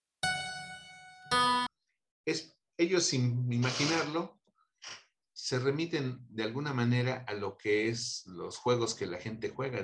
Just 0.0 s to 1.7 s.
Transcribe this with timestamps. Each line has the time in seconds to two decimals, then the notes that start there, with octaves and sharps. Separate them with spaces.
0.23 F#5
1.32 B3